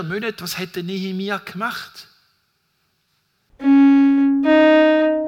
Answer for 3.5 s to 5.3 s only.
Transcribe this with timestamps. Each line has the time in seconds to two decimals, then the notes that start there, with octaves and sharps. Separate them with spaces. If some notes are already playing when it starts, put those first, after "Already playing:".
3.61 C#4
4.45 D#4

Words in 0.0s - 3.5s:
Monaten, was hat der Nehemia gemacht?